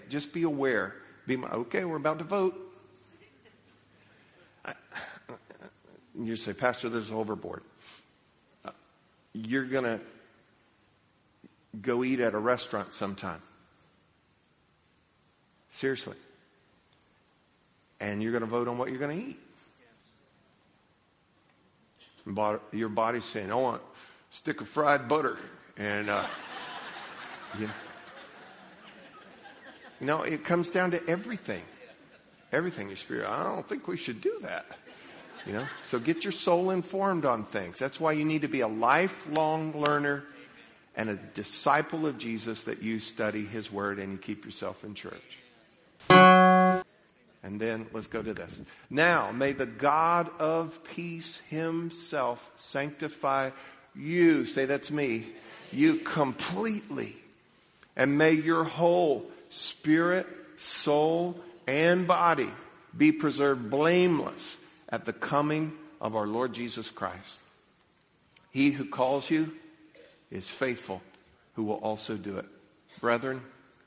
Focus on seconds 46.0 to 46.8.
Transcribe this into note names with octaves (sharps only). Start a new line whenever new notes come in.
F#3